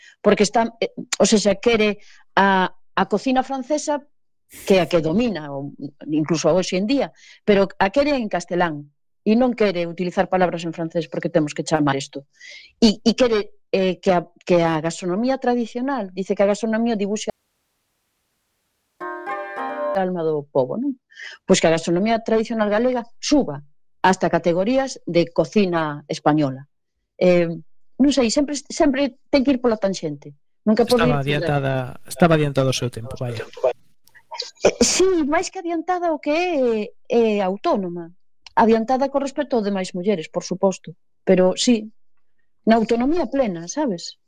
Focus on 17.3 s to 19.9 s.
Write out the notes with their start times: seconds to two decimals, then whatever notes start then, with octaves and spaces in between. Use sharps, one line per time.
19.00 D#4 F4
19.26 G4 C5 D5
19.56 A#3 C4 D#5 G5
19.69 D4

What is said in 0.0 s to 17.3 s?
porque está, eh, o sea, quere a, a cocina francesa que a que domina, incluso hoxe en día, pero a quere en castelán e non quere utilizar palabras en francés porque temos que chamar isto. E, e quere eh, que, a, que a gastronomía tradicional, dice que a gastronomía dibuxe